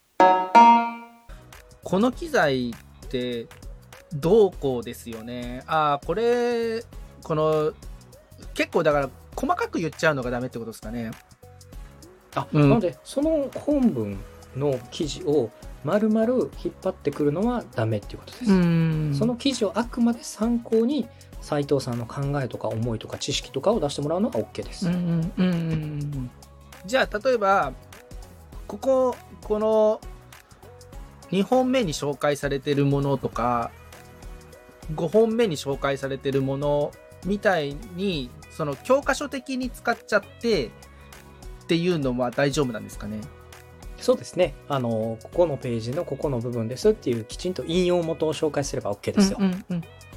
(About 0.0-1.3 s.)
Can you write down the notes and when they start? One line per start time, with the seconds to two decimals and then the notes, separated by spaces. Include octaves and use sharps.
0.20 F#3
0.55 A#3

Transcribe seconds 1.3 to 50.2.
この機材って、どうこうですよね。ああ、これ、この、結構だから、細かく言っちゃうのがダメってことですかね。あ、うんなのでその本文の記事を丸々引っ張ってくるのはダメっていうことです、んその記事をあくまで参考に 斉藤さんの考えとか思いとか知識とかを出してもらうのが OK です、うんうんうんうんうん じゃあ例えばこここの 2本目に紹介されてるものとか 5本目に紹介されてるもの みたいにその教科書的に使っちゃってっていうのは大丈夫なんですかね？そうですね。あのここのページのここの部分ですっていうきちんと引用元を紹介すれば OK ですよ、うんうんうん。